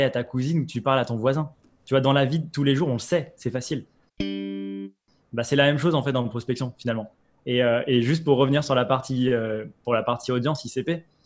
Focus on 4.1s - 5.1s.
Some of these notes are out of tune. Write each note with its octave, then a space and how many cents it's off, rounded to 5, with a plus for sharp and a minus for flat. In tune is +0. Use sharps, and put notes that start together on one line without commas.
G3 +0 D4 +0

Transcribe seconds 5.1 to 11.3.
Bah, c'est la même chose en fait dans la prospection finalement. Et, juste pour revenir sur la partie, pour la partie audience ICP,